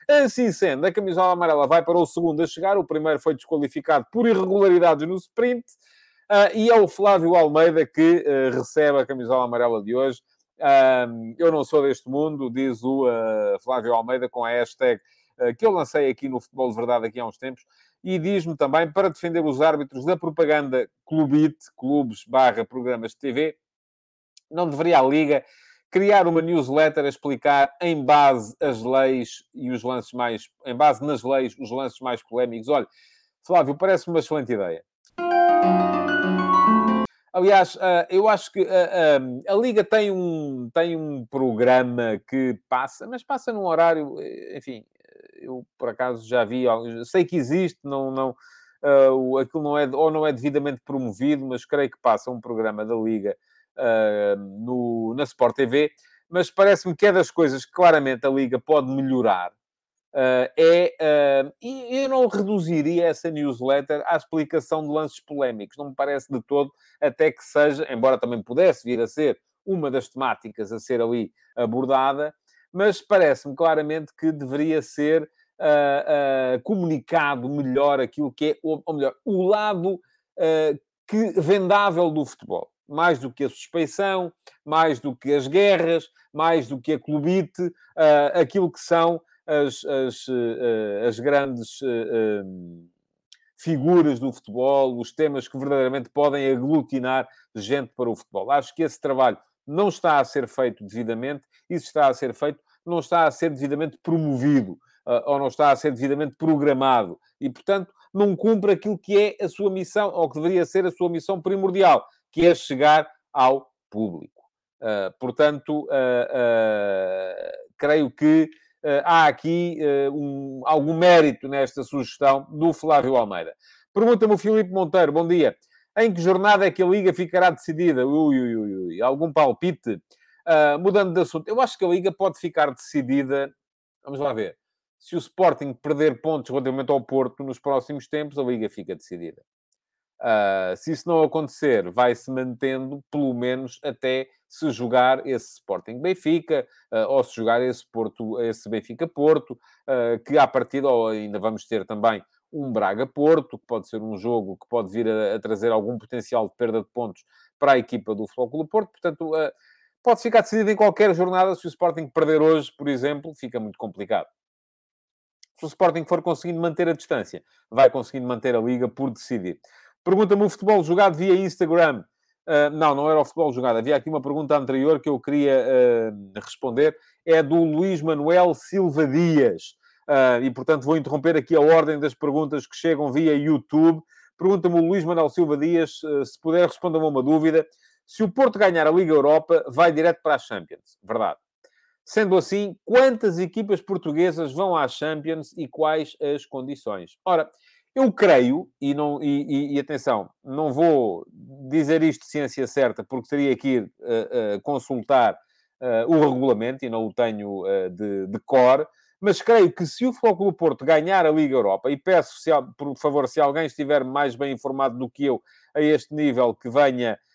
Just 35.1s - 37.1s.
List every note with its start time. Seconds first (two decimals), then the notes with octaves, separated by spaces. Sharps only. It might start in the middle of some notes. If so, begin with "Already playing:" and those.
35.18 F4
35.31 G5
35.49 D#4
35.62 F#2
35.80 D#5
35.93 D4
36.08 F#6
36.22 F#2
36.38 C#6
36.53 B5
36.66 A3
36.88 C4